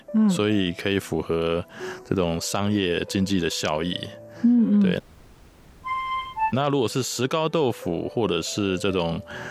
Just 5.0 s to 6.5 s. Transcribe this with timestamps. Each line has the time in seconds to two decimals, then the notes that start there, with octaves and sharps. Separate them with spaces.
5.84 C6
6.36 A5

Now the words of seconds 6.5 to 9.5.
那如果是石膏豆腐或者是这种，